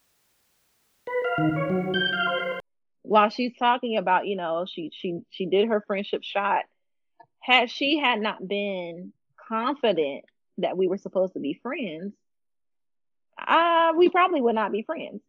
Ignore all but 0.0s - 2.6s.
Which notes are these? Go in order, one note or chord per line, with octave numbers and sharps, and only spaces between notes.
B4
F5
D#3
C#5
F#3
G6
F5
C5
C5